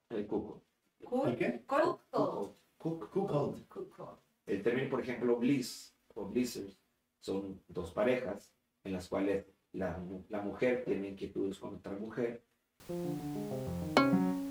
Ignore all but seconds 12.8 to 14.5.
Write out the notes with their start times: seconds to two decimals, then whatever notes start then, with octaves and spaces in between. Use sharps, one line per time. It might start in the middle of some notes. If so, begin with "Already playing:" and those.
12.89 F3
13.04 D3
13.20 D3
13.35 G#3
13.51 C3
13.66 F2
13.82 D#3
13.97 C3 C#4
14.13 F#3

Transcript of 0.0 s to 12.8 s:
el cuco. ¿El qué? Cool. Todo. Cook. El término, por ejemplo, bliss o blissers son dos parejas en las cuales la, la mujer tiene inquietudes con otra mujer